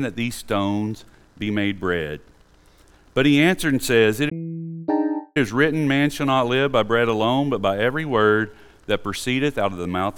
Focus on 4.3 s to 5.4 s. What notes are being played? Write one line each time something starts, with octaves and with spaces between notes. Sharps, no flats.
E3
D4 D#4 G#4 G5 A5 A#5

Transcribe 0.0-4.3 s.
that these stones be made bread. But he answered and says, It